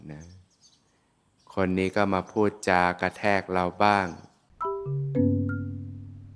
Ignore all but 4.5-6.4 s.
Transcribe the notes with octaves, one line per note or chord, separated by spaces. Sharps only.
G4 E5 B5 E6
C#3
G2 A#3 B3 C#4 B4
F6